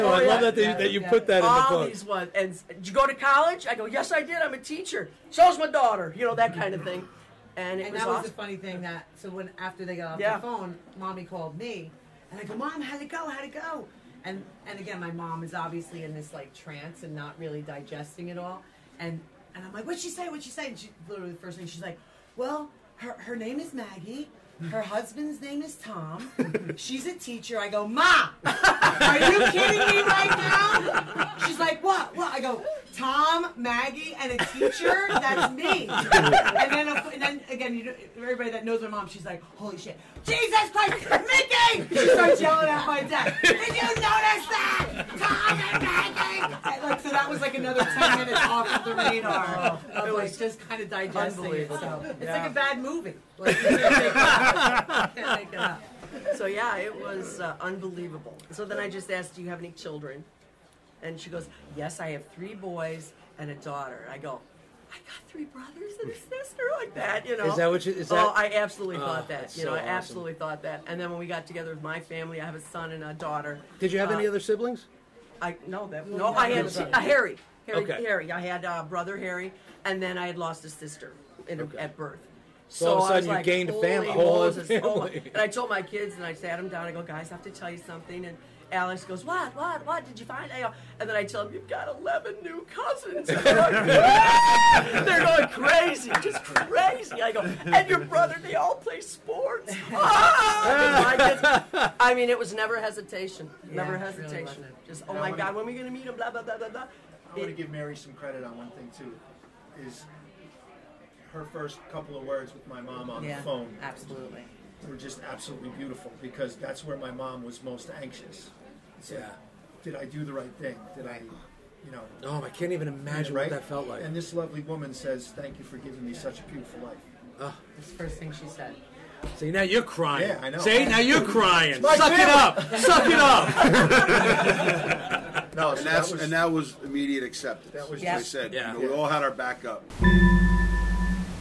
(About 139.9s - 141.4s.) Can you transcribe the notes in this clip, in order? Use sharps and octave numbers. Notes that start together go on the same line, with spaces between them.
G1 C#2 F3 F#3 B5 A6